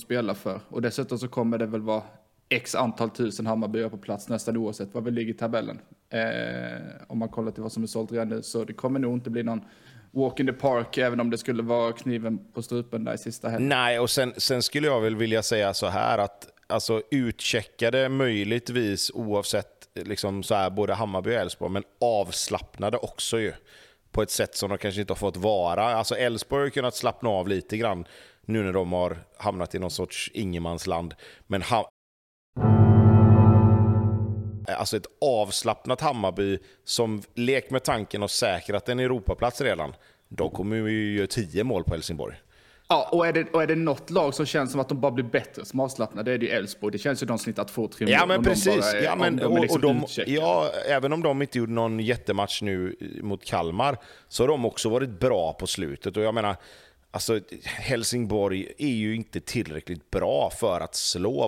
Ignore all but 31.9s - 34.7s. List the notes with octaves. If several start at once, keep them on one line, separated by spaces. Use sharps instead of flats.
G1 A2